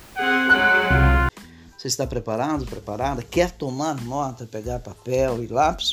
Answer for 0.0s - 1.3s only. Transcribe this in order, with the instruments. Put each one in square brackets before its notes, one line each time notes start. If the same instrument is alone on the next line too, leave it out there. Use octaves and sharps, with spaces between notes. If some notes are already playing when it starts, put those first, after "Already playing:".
[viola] C4 G#4 [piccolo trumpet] F#5
[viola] F#3 G#3 [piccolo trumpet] F#5 [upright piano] F#6
[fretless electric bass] C2 [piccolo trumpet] F4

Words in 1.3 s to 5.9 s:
Você está preparado, preparada? Quer tomar nota, pegar papel e lápis?